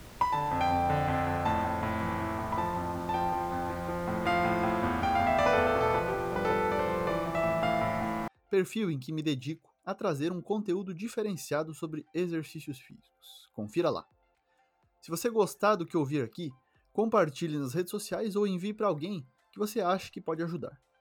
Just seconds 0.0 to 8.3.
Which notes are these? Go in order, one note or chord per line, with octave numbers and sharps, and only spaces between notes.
B5
D3 A5
F2
G5
F2
D3
F2
F2
A2 A5
A2
A2
E3
E3
A2
B5
F3 A5
F2
F2
A5
F3 G5
F3
F2
F3
F3
A2
F3 F5
A2
A2
E2
E2 G5
E2 F5
E5
E2 D5
B4
E2 A4
A4
B2
A4
F3 B4
F3 G4
G2 B4
A4
G2 B4
G2 D5
C5
F3
E3 D5
E3
E5
A2
A2 F5
A2
A2